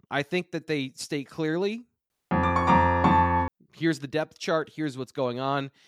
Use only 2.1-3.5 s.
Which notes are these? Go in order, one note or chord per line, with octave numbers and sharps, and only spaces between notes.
F2
D6
C#6
F2 A#5 D6
F2 A5 C#6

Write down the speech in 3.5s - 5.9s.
here's the depth chart, here's what's going on,